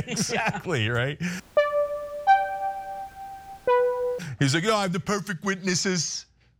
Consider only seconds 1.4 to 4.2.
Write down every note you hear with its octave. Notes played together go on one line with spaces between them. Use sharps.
D5
G5
B4